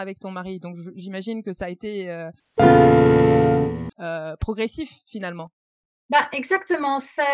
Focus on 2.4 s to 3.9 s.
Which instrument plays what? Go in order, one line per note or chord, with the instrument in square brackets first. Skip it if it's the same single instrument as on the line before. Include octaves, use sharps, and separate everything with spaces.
[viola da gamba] E2 A#2 [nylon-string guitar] C#3 B3 F4 [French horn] A4 [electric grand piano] F5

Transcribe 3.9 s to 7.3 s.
euh, progressif finalement. Bah, exactement, ça